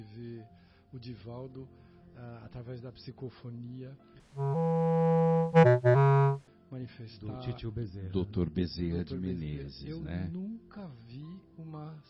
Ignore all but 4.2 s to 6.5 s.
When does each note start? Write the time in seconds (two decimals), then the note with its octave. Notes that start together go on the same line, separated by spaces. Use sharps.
4.35 C#3
4.54 E3
5.55 E3
5.65 B2
5.84 B2
5.95 C#3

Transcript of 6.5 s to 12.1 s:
manifestar. Do Titio Bezerra. Doutor Bezerra de Menezes, eu né? Eu nunca vi uma